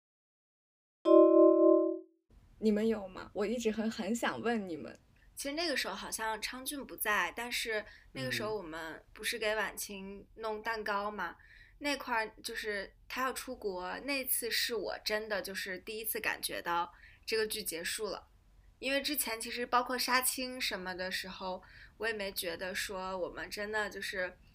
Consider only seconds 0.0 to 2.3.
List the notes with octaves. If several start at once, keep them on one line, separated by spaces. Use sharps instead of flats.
E4 F#4 D5 D#5 C6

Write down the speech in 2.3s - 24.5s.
你们有吗？我一直很很想问你们。其实那个时候好像昌俊不在，但是那个时候我们不是给婉晴弄蛋糕嘛？那块儿就是他要出国，那次是我真的就是第一次感觉到这个剧结束了，因为之前其实包括杀青什么的时候，我也没觉得说我们真的就是